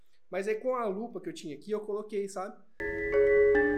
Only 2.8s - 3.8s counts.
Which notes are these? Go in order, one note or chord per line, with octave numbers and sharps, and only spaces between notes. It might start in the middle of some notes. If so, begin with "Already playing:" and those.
Already playing: E4 G#4 C#5 G#6 A6 B6
B6
G#4 C#5
B6
D4 A6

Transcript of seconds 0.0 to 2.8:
Mas aí com a lupa que eu tinha aqui, eu coloquei, sabe?